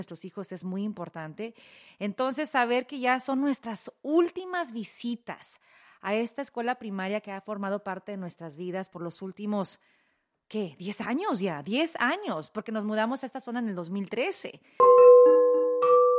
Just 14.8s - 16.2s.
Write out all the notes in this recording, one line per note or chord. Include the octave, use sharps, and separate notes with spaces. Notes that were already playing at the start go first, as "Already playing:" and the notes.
Already playing: G4 B4 C6
B4
D#4
D#4
B4 D6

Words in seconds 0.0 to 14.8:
nuestros hijos es muy importante. Entonces saber que ya son nuestras últimas visitas a esta escuela primaria que ha formado parte de nuestras vidas por los últimos, ¿qué? 10 años ya, 10 años, porque nos mudamos a esta zona en el 2013,